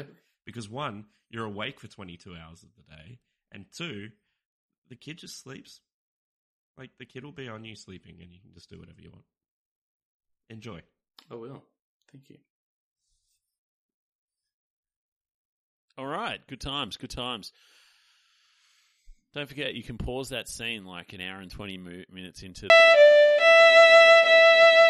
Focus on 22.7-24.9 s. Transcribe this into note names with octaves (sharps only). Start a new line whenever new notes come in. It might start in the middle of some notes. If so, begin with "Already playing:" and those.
Already playing: E5
D5
E5
E5